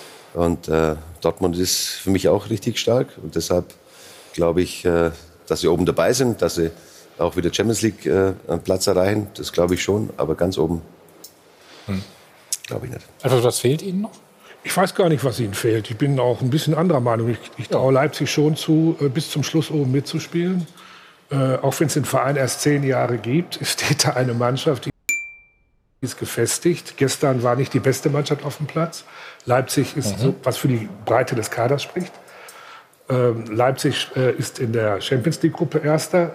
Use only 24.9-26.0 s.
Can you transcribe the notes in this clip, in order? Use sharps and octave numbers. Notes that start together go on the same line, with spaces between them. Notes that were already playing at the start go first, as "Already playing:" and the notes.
D7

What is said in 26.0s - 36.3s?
ist gefestigt. Gestern war nicht die beste Mannschaft auf dem Platz. Leipzig ist so, was für die Breite des Kaders spricht. Ähm, Leipzig äh, ist in der Champions League Gruppe Erster.